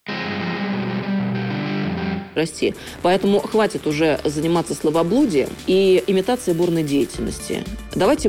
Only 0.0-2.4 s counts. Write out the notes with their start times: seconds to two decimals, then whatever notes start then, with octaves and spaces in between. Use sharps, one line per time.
0.08 F3 G#3 C4
0.24 G2
0.41 F3
0.56 G3
0.72 B2
0.88 G3
1.03 G3
1.19 B2
1.35 G3
1.50 D3
1.66 G3
1.82 F2
1.97 G3